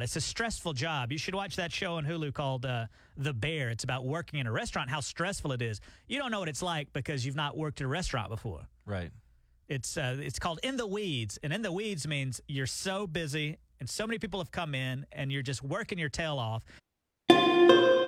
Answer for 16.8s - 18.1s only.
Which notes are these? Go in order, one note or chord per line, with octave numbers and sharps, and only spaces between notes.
F4
C5